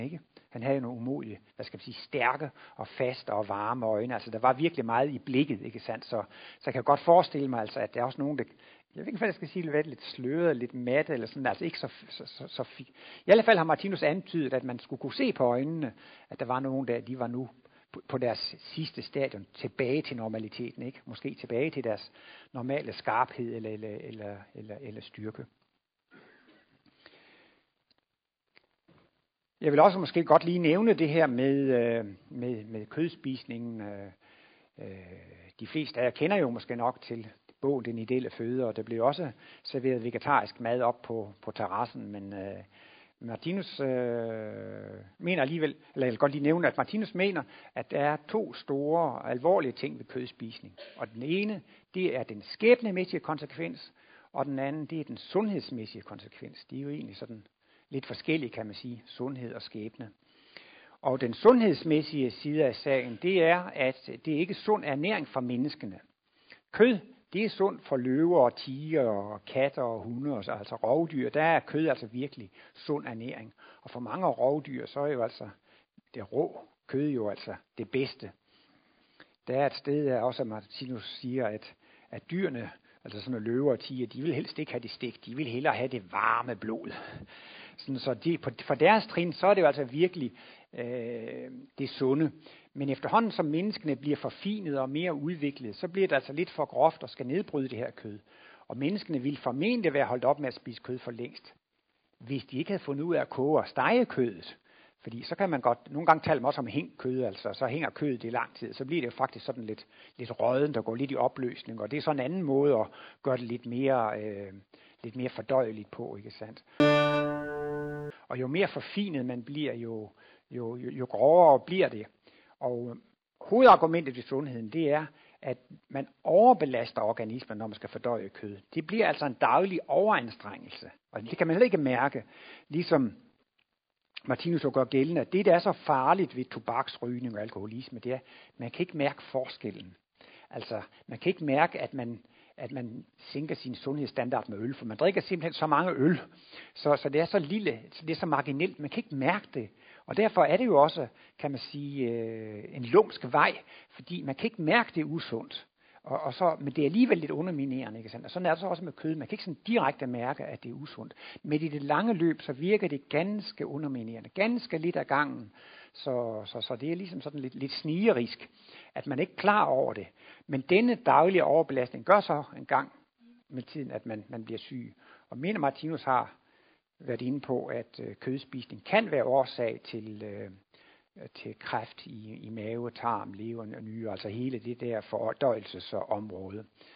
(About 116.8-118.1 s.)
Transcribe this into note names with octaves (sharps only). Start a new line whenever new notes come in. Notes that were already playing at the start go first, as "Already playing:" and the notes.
Already playing: D3 D4